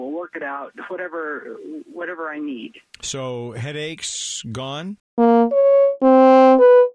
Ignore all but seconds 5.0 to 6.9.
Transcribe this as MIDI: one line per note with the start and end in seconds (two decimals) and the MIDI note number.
5.18 5.44 58
5.52 5.90 73
6.02 6.54 60
6.59 6.83 71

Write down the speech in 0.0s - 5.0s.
We'll work it out. Whatever, whatever I need. So headaches gone.